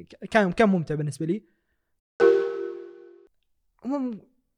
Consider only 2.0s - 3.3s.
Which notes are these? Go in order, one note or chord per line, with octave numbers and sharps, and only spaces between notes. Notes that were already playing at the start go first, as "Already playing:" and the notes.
F4 G4 A#4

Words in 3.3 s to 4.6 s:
مم-